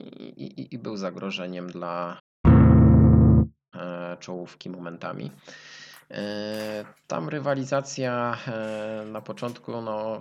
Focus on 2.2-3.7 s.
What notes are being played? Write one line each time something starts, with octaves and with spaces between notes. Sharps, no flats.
D#2 A2 C3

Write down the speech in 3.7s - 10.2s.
e, czołówki momentami. E, tam rywalizacja e, na początku, no,